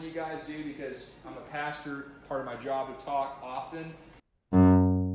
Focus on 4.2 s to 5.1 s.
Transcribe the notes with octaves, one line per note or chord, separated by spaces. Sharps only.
F#2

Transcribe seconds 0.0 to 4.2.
you guys do because I'm a pastor, part of my job to talk often.